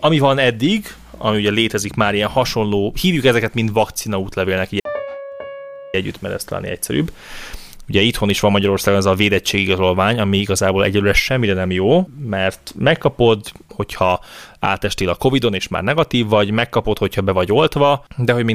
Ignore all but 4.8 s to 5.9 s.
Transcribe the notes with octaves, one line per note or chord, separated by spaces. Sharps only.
D5
C#5
C#5